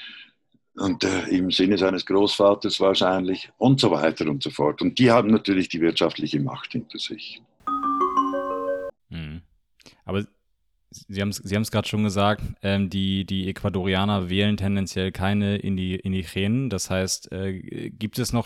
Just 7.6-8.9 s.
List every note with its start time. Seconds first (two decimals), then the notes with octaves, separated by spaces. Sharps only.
7.67 C#4 D#6
7.83 C#4 D6
8.00 F#4 C#6
8.17 C#4 C6
8.33 C#5
8.50 A#4
8.67 C#5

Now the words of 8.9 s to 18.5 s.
Mhm. Aber Sie haben es Sie gerade schon gesagt, ähm, die, die Ecuadorianer wählen tendenziell keine Indigenen. Das heißt, äh, gibt es noch